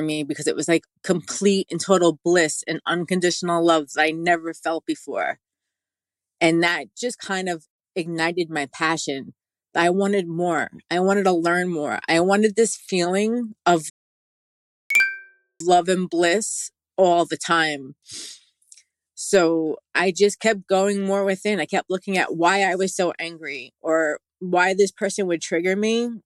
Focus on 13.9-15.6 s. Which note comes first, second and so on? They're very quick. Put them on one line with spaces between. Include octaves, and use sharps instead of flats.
C#7 D7 G6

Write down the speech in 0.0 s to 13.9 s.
me because it was like complete and total bliss and unconditional love that I never felt before. And that just kind of ignited my passion. I wanted more. I wanted to learn more. I wanted this feeling of